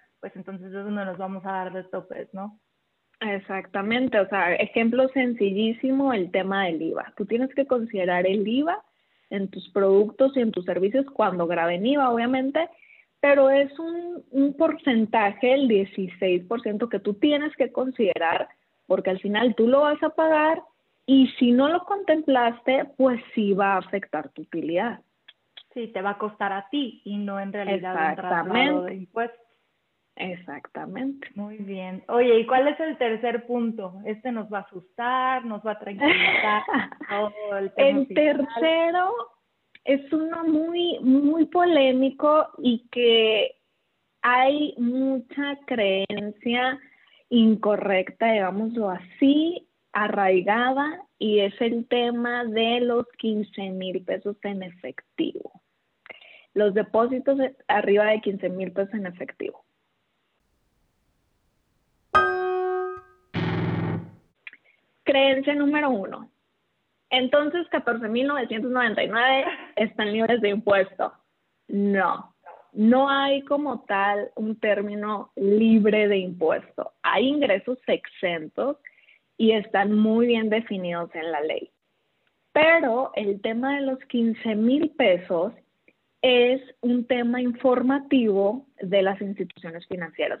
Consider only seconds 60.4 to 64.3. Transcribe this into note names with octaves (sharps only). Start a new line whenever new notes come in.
F#4 D#6 G6
G#2 B2 D3 E3 F#3 G#3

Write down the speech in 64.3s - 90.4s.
Creencia número uno. Entonces, 14.999 están libres de impuesto. No, no hay como tal un término libre de impuesto. Hay ingresos exentos y están muy bien definidos en la ley. Pero el tema de los 15 mil pesos es un tema informativo de las instituciones financieras.